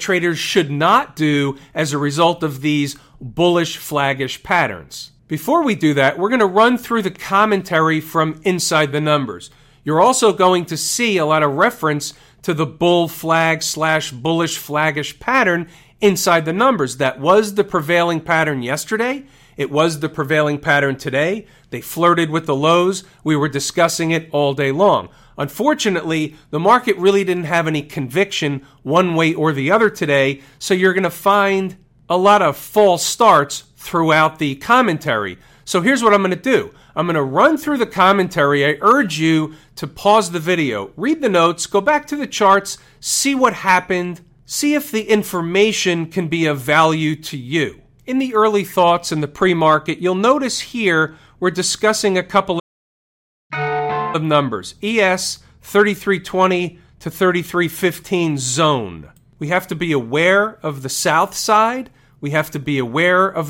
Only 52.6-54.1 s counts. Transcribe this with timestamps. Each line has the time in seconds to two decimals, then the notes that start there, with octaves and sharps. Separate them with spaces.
53.53 D3 D#4 F#5
53.89 A3 F4 C5